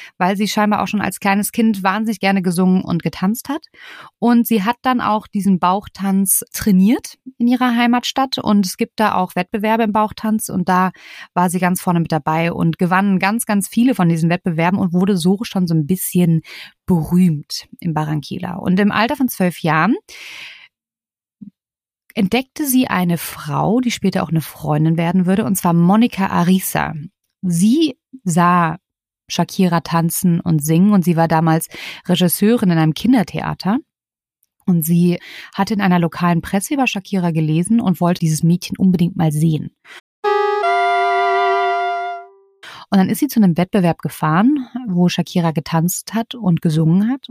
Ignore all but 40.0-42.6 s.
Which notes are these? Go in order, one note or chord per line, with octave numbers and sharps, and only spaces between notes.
G4 G#4
G4 F5 B5